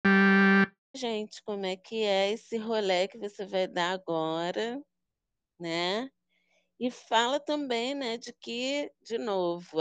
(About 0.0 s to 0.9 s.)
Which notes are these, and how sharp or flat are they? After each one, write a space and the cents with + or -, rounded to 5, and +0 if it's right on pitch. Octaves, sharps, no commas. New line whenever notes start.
G3 -5